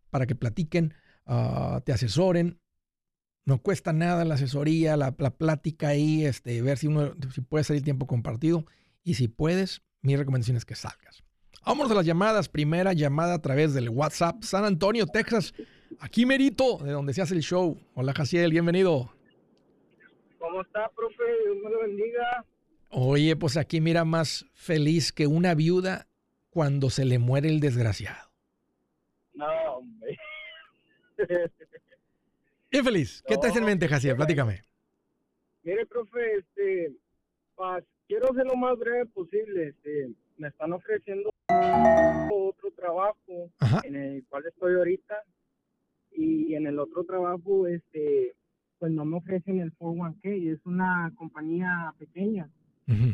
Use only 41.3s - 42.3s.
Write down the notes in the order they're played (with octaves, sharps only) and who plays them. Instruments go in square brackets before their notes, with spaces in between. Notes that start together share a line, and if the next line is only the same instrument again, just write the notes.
[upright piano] F#3 [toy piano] F5
[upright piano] D#2 [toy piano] G#5
[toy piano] E5
[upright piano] D#3 [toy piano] E5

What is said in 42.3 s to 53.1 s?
otro trabajo en el cual estoy ahorita y en el otro trabajo, este, pues no me ofrecen el 401k, es una compañía pequeña